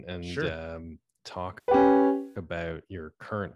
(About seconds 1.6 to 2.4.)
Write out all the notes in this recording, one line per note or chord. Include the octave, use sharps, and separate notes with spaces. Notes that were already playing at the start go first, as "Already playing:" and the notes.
C#4 G4 B4